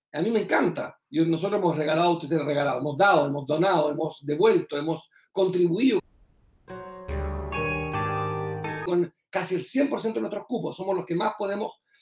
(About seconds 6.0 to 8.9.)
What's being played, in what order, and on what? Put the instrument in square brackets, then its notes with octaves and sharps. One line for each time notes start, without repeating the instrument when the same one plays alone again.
[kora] F#3 C5
[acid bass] D2 [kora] C#3 G3
[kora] G2 B2 [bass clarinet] D#3 [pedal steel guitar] C#5 G#5
[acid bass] G#2 [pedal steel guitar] G4 D5 A5
[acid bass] D#4 [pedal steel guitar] A4 G#5